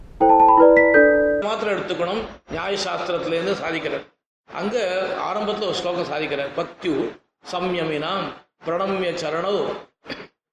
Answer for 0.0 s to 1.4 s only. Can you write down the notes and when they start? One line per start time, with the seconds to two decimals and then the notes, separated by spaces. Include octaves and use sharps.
0.20 E4 A4 C5 G5
0.29 A5
0.40 A5
0.48 B5
0.57 E4 B4 D5
0.77 B6
0.94 D4 A4 D5 G6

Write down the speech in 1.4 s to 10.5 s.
மாத்திரம் எடுத்துக்கணும். நியாயசாஸ்திரத்திலேருந்து சாதிக்கிறார். அங்க ஆரம்பத்துல ஒரு ஸ்லோகம் சாதிக்கிறார். பக்தியு சம்யமினாம் பிரணம்ய சரணோ.